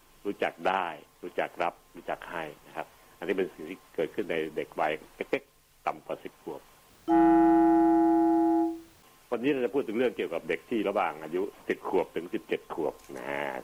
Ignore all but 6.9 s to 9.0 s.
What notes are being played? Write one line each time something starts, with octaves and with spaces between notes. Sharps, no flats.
E4 F5 G#5